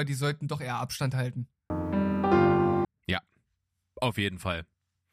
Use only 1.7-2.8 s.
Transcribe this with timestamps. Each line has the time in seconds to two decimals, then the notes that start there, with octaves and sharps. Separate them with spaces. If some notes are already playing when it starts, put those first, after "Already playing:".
Already playing: G1 F2 D#3
1.93 G3
2.24 G4
2.32 G1 F4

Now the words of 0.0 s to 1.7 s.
die sollten doch eher Abstand halten.